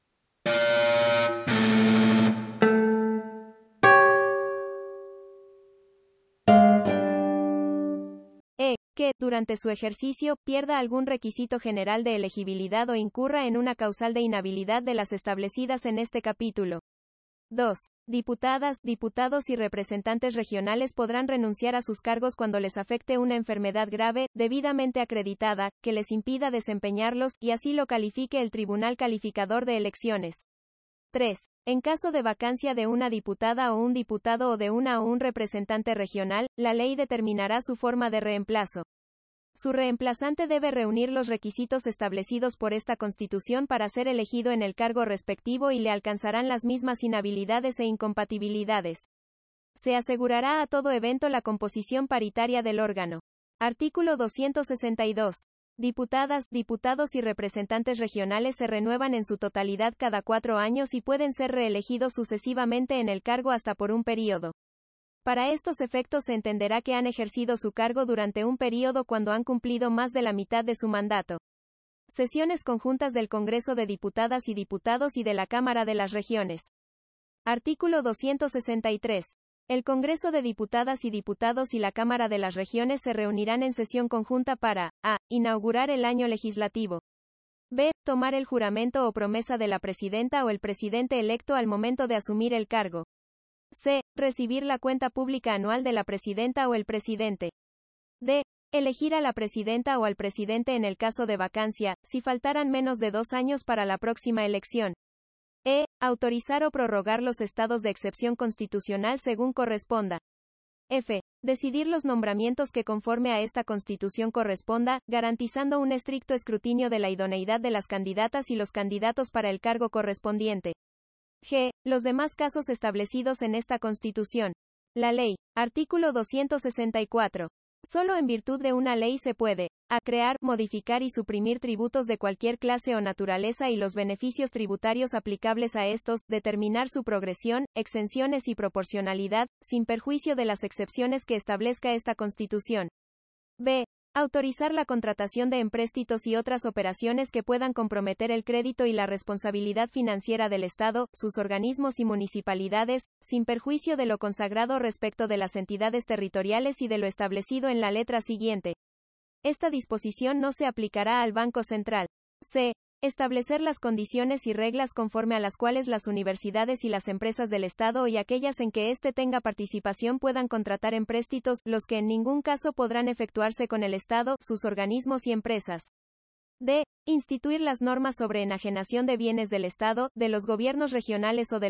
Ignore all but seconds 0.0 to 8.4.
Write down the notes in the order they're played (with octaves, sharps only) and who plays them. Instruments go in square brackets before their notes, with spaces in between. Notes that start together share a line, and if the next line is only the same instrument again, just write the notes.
[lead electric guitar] F4 D5
A#2 A3
[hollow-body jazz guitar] A3
[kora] G4 C#5
[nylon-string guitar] G#3 D5 F5
G3 D4 G5